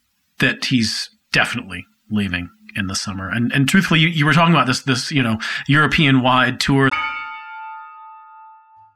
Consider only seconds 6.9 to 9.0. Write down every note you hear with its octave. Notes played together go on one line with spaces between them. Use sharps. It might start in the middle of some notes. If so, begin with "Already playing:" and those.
A5 D#6 F6 C#7 D7 F#7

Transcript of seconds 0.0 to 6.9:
that he's definitely leaving in the summer. And and truthfully, you, you were talking about this this you know European wide tour